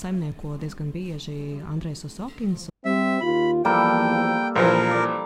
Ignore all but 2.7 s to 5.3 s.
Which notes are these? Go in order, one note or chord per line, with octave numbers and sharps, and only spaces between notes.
G3 C4 E5
D#2 F4 B5
E2 F3 G3 A#3 A4 G5
A#1 A#2 E3 F3 A#4
D5